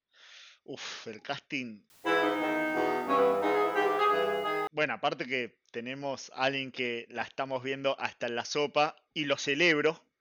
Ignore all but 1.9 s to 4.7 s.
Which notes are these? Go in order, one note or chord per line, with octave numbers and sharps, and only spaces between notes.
G#2 E3 E4
D#4
E2 D#3
E2 B2
G2 E3 C#4
B3
G#2 E3 D#4
G#4
E4
G#2 E3 G4
G4
G#4
G2 E3 G#4
G#4
D#3 G#4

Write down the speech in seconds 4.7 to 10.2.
Bueno, aparte que tenemos a alguien que la estamos viendo hasta en la sopa y lo celebro,